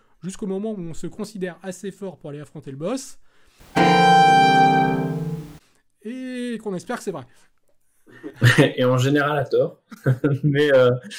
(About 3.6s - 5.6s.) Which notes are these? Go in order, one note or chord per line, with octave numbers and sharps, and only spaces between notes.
D3 E3 F3 A#3 G5
C2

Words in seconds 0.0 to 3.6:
jusqu'au moment où on se considère assez fort pour aller affronter le boss.